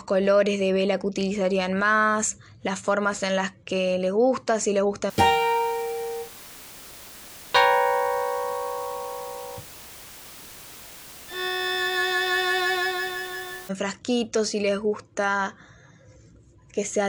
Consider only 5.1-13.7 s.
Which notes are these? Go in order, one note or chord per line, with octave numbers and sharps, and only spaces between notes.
A#4 G5 A#5
B4 C#5 G5 A#5 C#6
F#4 A6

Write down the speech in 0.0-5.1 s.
colores de vela que utilizarían más, las formas en las que les gusta, si les gusta